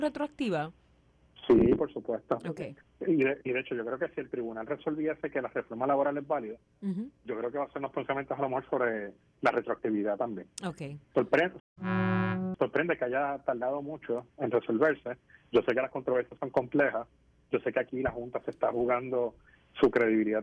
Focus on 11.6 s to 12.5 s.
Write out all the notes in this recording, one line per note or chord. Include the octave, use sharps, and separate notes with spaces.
A2 F#3